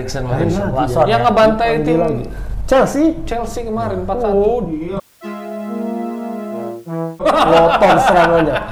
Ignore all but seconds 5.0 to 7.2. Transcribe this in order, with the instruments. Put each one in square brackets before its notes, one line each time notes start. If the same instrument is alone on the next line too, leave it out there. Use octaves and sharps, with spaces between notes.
[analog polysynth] G#3 F4 E5
[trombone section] A#3
A#2
E3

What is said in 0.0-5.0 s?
Erikson Main lagi. Watson Yang ya. ngebantai tim lagi. Chelsea. Chelsea kemarin 4-1. Oh dia.